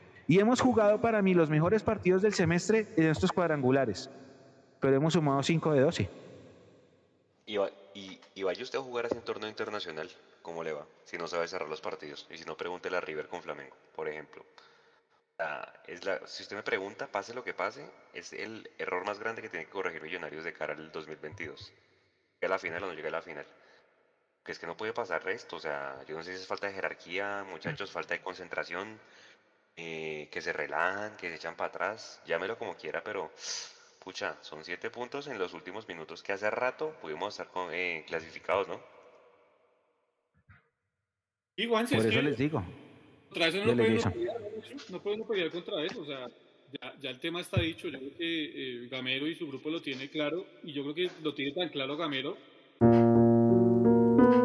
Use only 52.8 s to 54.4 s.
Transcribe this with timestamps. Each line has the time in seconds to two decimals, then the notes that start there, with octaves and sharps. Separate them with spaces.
52.81 A#2
53.15 A#2
53.49 F#3
53.85 A#3
54.18 B3